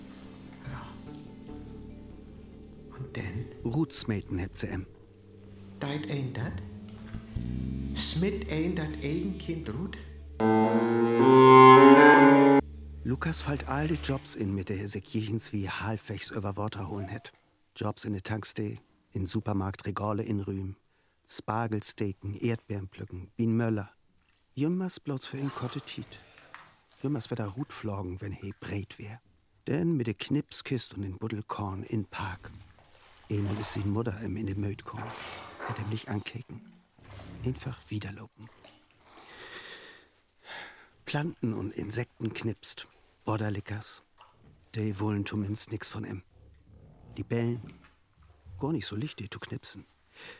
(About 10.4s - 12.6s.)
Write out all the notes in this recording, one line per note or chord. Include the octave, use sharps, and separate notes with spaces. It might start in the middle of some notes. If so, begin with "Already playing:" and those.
Already playing: A2
A#2
A#2
C3
C#3
D3
C#3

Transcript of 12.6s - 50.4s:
Lukas fällt all die Jobs in, mit der er sich jechens wie halbwegs über Worte holen hätt. Jobs in der Tankstee, in Supermarktregale in Rühm, Spargelsteken, Erdbeeren pflücken, Bien Jümmers bloß für ihn Kottetit. Jümmers wird er Rut flogen, wenn he breit wär. Denn mit de Knipskist und den Buddelkorn in Park. Ähnlich ist sin Mutter im in de Mötkorn. Hätt ihm nicht ankeken. Einfach wiederlopen. Planten und Insekten knipst. Borderlickers. Die wollen zumindest nix von em. Die bellen. Gar nicht so licht, die zu knipsen.